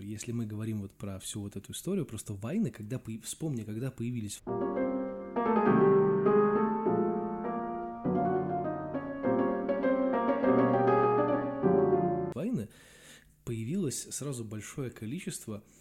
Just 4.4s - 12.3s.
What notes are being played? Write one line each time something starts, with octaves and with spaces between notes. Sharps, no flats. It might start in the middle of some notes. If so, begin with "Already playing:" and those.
A#2 G3 A#3
C#4 C#5
C4 C5
A#3 A#4
A3 A4
G#3 G#4
C3 D#3 F#3 G3 A3 G4
G3 G4
G#3 G#4
A3 A4
A#2 F3 G#3
A#3 A#4
F#2 D3 F#3 A#3 B3 B4
F4 F5
F#4 F#5
F4 F5
F4 F5
D#4 D#5
C#4 C#5
A#2 G3 A#3 C4 C5
C#4 C#5
C#4 C#5
C4 C5
A#3 A#4
C#4 C#5
B2 G3 A#3 C4 C5
C#4 C#5
G4 G5
G#4 G#5
G#4 G#5
D4 D5
D5
C#4 C#5
F#2 D3 F3 G3 G#3 G4
F#3 F#4
F3 F4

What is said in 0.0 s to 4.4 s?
Если мы говорим вот про всю вот эту историю, просто войны, когда, вспомни, когда появились